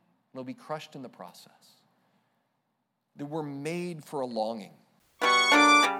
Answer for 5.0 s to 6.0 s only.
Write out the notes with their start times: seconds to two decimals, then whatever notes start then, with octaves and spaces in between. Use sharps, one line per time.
5.22 B2 G3 B3 C#6
5.52 D3 F#3 A#3 D4 D6
5.83 C#3 G3